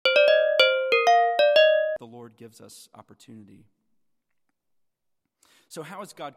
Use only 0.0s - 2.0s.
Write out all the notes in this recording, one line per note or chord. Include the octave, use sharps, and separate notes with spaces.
C5
D5
D#5
C5
A#4
F5
D5
D#5